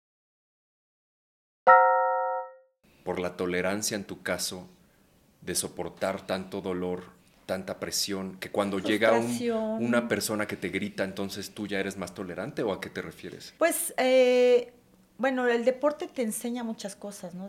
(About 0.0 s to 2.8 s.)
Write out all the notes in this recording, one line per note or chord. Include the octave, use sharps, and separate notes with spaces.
C5 F#5 A#5 E6 F6 A#6